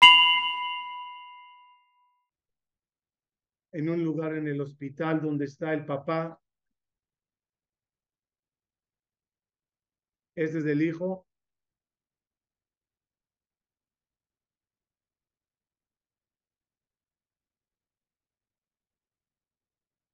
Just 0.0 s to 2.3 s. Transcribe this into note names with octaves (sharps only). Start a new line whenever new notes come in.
B5 C7 F7 F#7